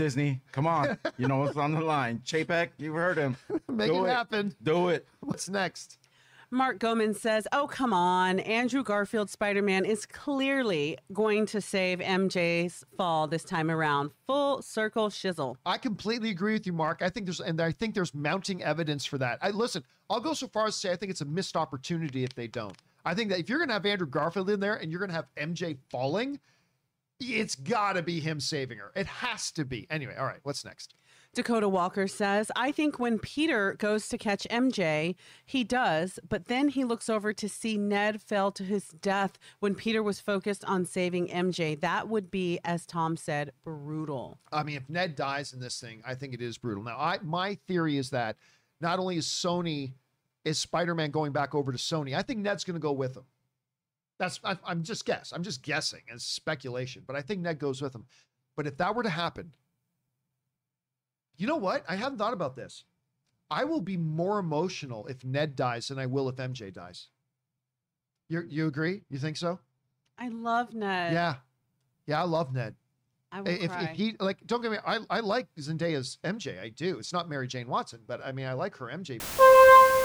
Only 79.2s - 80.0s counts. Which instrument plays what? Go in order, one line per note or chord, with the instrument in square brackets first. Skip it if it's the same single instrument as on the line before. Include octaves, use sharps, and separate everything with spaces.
[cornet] C5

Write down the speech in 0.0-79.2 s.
Disney. Come on. You know what's on the line. Chapek, you heard him. Make Do it, it happen. Do it. What's next? Mark Goman says, Oh, come on. Andrew Garfield Spider Man is clearly going to save MJ's fall this time around. Full circle shizzle. I completely agree with you, Mark. I think there's, and I think there's mounting evidence for that. I listen, I'll go so far as to say I think it's a missed opportunity if they don't. I think that if you're going to have Andrew Garfield in there and you're going to have MJ falling, it's got to be him saving her. It has to be. Anyway, all right, what's next? Dakota Walker says, I think when Peter goes to catch MJ, he does, but then he looks over to see Ned fell to his death when Peter was focused on saving MJ. That would be, as Tom said, brutal. I mean, if Ned dies in this thing, I think it is brutal. Now, I my theory is that not only is Sony is Spider-Man going back over to Sony, I think Ned's going to go with him. That's I, I'm just guess. I'm just guessing. It's speculation, but I think Ned goes with him. But if that were to happen, you know what? I hadn't thought about this. I will be more emotional if Ned dies than I will if MJ dies. You you agree? You think so? I love Ned. Yeah, yeah, I love Ned. I will if, cry. if he like, don't get me. I I like Zendaya's MJ. I do. It's not Mary Jane Watson, but I mean, I like her MJ